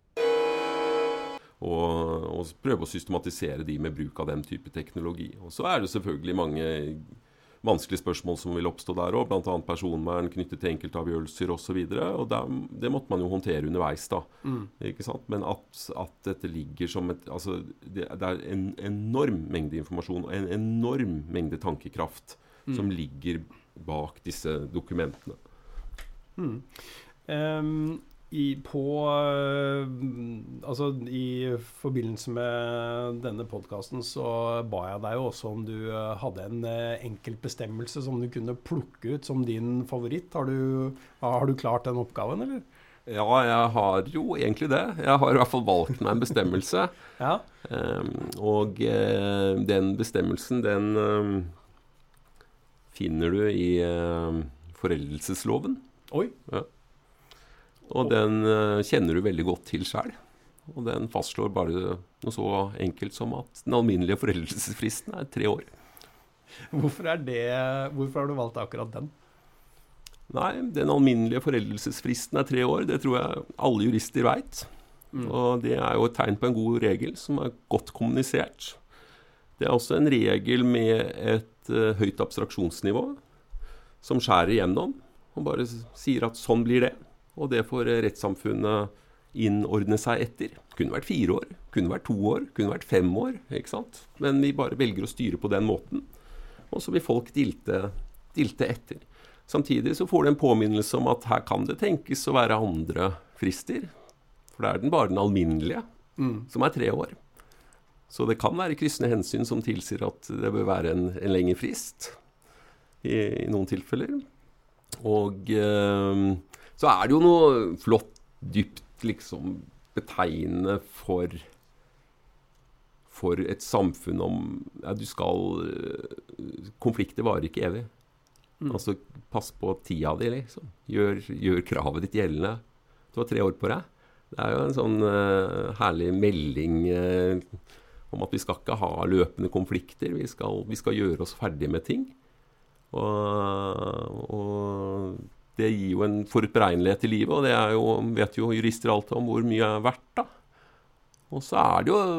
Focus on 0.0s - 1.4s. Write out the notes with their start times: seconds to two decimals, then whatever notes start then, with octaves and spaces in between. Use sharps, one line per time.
0.17 E2 D#3 C#4 E4 A#4 B4